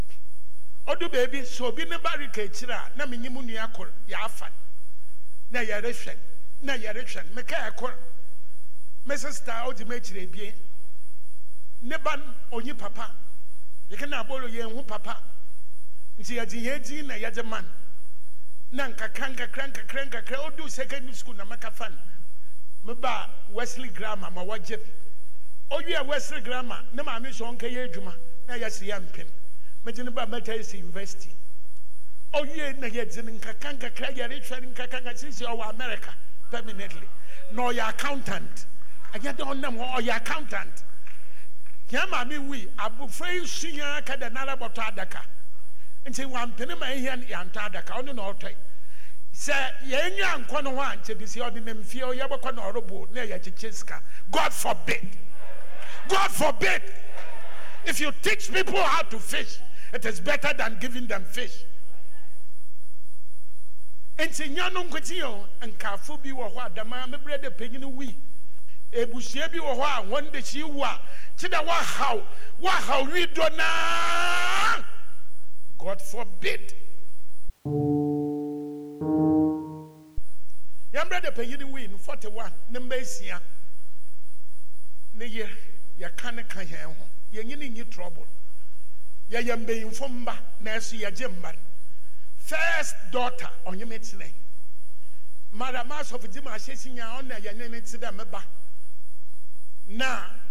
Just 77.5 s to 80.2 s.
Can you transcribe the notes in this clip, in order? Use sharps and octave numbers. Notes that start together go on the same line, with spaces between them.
D3
D#3
D#3